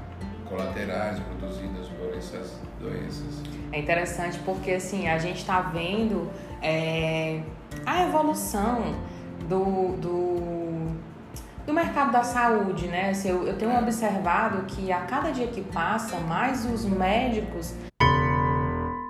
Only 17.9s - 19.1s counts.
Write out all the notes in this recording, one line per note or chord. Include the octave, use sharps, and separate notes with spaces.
E1 C#3 B5 C6 A6 C#7 G7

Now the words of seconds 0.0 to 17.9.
colaterais produzidos por essas doenças. É interessante porque assim a gente está vendo é, a evolução do, do, do mercado da saúde, né? Assim, eu, eu tenho observado que a cada dia que passa, mais os médicos